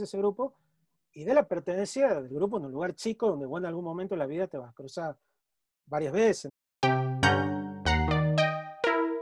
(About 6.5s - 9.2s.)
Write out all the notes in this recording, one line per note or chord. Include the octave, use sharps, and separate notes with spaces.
C3 G4 G5
G2 D3 C#4 F#5 A#5 G6
D#2 F#5 A#5 C7
D#3 D5
D#5 G5
E4 A#4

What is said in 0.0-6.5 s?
a ese grupo, y de la pertenencia del grupo en un lugar chico donde vos en algún momento de la vida te vas a cruzar varias veces,